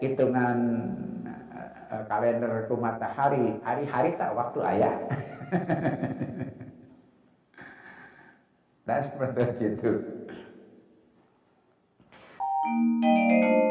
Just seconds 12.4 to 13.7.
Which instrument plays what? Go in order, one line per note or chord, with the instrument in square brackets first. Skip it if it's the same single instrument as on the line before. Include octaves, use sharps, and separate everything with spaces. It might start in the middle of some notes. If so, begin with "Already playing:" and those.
Already playing: [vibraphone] G5 A#5
A#3 D#4
G3 A#3 D#4 D#5 G5
D5 F5
C5 D#5
A3 D4 F4 C5 D#5